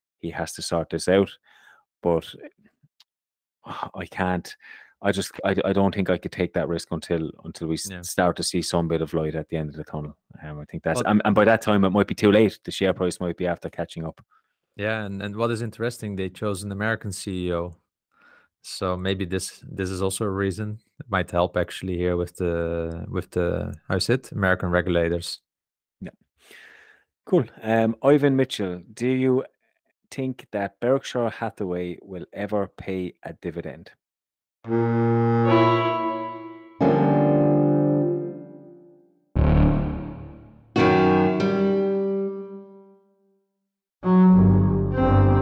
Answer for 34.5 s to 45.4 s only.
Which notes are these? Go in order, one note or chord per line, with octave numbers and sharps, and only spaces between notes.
A#2
E4 C#5
D3 F3 G3 A#3 C#4 D4
D1
F#2 D#3 F#4
G3
F#3
G1
G1 C4